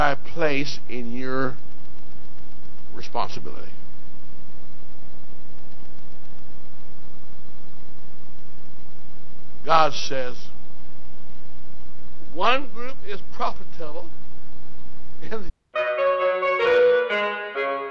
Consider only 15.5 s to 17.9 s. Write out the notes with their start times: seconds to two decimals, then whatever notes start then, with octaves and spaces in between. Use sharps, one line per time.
15.74 B2 D#5
15.98 C#5
16.19 F#3 C#5
16.43 C#5
16.60 A#4
16.64 A#2 B4
17.10 G#3
17.55 C#3 G#4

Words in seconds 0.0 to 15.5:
I place in your responsibility? God says, one group is profitable and